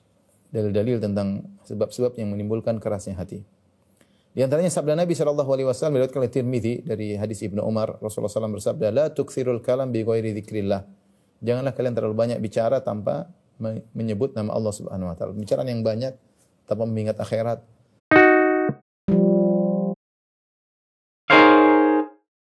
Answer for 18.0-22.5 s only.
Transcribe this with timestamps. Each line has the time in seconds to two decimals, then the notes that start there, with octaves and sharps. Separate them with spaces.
18.11 D#4 F#4
19.08 F3 G3
21.30 D#4 G#4 A#4 C5 C#5 F5